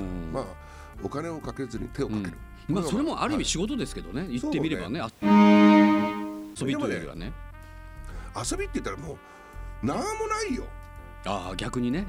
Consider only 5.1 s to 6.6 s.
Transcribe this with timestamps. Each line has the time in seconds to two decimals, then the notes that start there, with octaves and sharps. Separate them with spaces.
5.24 G#3 D#4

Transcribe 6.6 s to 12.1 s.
遊びというよりはね。遊びって言ったらもうなんもないよ。ああ逆にね。